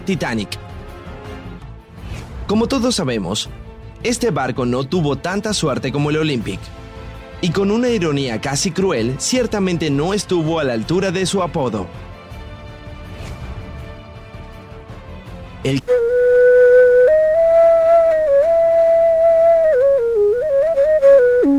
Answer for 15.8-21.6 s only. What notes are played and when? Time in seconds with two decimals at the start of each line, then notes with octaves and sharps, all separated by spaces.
15.88 B4
15.98 A#4
16.09 B4
17.08 D#5
17.34 E5
18.11 D#5
18.27 C#5
18.45 E5
19.64 D#5
19.73 B4
19.81 C#5
19.98 A#4
20.16 G#4
20.33 B4
20.42 D#5
20.50 C#5
20.62 D#5
20.67 E5
20.75 C#5
20.84 D#5
21.01 C#5
21.18 B4
21.44 C#4